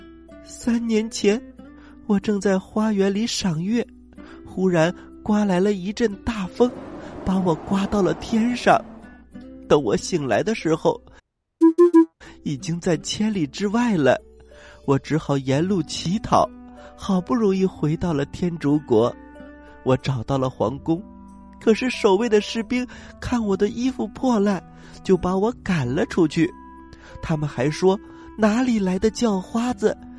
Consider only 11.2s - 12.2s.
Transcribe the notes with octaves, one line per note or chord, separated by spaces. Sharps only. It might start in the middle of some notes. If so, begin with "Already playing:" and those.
E4
F4
E4